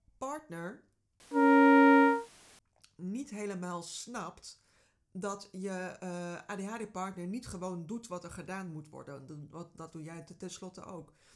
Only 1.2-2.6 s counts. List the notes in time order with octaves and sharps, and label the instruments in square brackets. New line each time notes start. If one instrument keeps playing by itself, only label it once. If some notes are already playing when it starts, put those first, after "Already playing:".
[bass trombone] C#4 [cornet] A#4